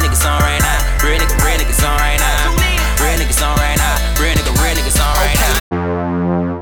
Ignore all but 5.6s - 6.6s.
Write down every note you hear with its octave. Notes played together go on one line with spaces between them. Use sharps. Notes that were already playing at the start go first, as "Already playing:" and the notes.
F2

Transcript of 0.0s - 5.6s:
niggas on right now. Real nigga, real niggas on right now. Real niggas on right now. Real nigga, real niggas on right now. Okay,